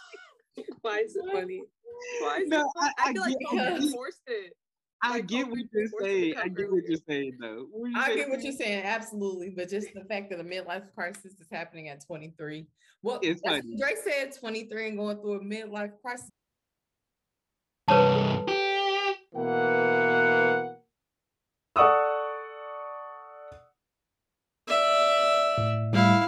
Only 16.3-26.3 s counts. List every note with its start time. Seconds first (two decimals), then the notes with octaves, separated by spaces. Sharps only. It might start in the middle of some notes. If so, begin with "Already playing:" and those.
17.88 C2 G2 B4 C#5 A5
18.16 A4
18.48 G4
19.35 B2 E3 A#3 F#5
21.76 A4 D5 F#5 C#6 D#6 E6
24.68 D5 E5
25.58 A2
25.93 A2 G3 E4 F5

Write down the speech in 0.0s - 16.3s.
Why is it funny? Why is no, it funny? I, I, I feel like COVID forced it. I get what you're saying. I get what you're saying, though. I get what you're saying, absolutely. But just the fact that a midlife crisis is happening at 23. Well, Drake said 23 and going through a midlife crisis.